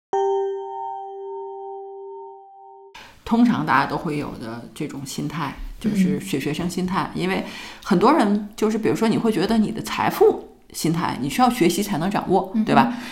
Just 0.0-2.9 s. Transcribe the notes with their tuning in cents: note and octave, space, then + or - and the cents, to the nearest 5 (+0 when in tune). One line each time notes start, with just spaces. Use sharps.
G4 +0 G5 -5 A#5 -35